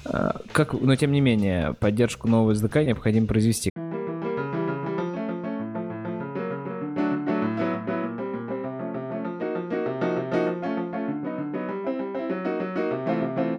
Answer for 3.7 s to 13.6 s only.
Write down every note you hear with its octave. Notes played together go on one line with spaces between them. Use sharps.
E3
G3 A#3
E3
G3 A#3
C#3
E3 G3
C#3
E3 G3
F3
A3 C#4
F3
A3 C#4
A2
F3 A3
A2
F3 A3
C#3
F#3 A#3
C#3
F#3 A#3
D3
F#3 A3 D4 F#4
D3
F#3 A3 D4 F#4
A2
F#3 B3 E4
A2
F#3 B3 E4
A#2
G3 C4
A#2
G3 C4
C3
F3 A3 C#4
C3
F3 A3 C#4
F3
A#3 D#4 F#4
F3
A#3 D#4 F#4
C3
F3 A#3 D#4 F#4
C3
F3 A#3 D#4 F#4
F3
A3 C#4 F4
F3
A3 C#4 F4
D3
F#3 B3 D#4
D3
F#3 B3 D#4
G3
C4 E4
G3
C4 E4
F#3
A#3 D#4 F#4
F#3
A#3 D#4 F#4
C3
E3 A3 C4 F4
C3
E3 A3 C4 F4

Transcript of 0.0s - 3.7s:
Как, но тем не менее, менее, поддержку нового SDK необходимо произвести.